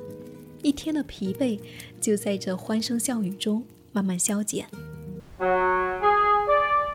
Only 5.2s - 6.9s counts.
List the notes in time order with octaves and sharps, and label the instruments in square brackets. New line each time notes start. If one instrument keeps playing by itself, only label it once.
[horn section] F#3
G#4
D5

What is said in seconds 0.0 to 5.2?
一天的疲惫就在这欢声笑语中慢慢消减。